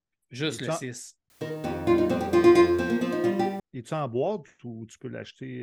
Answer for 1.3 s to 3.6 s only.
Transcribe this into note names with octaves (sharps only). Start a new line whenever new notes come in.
D#3 A#4
F2 G4
G3 F4
D#4
F2 C4
G4
F3 F4
F4
F2 F4
F3 C4
A#3
F3 C4
D#4
G3 F4
G4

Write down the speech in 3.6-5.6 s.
Es-tu en boîte ou tu peux l'acheter?